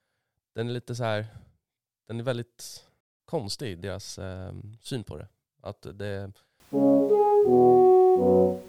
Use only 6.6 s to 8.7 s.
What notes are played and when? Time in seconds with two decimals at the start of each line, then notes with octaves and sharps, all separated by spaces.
6.72 C#3 G#3 C#4 G#4
7.09 G#4
7.44 E2 B2 B3 F#4
8.17 F#2 F#3 B3